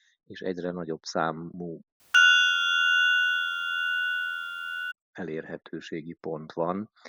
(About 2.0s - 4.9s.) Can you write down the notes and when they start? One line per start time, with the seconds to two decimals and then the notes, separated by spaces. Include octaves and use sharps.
2.14 F6 F#6 F7